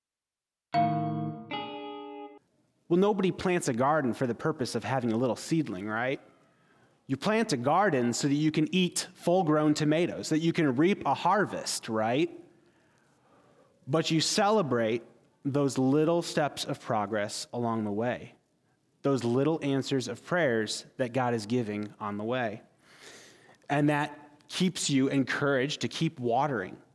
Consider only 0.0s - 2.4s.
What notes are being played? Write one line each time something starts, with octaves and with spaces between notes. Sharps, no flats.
A2 D#3 F5
D4 G#4